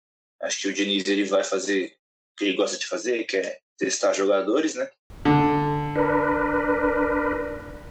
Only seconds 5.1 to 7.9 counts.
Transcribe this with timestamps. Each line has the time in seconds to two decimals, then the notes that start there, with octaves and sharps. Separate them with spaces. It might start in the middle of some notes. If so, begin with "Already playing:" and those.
5.25 D3
5.96 D4 A#4 B4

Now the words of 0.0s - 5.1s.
Acho que o Diniz ele vai fazer o que ele gosta de fazer, que é testar jogadores, né?